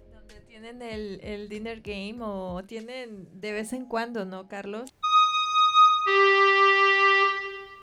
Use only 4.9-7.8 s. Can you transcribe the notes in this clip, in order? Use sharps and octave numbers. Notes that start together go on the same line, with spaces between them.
D#6
G4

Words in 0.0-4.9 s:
Donde tienen el, el dinner game o tienen de vez en cuando, ¿no, Carlos?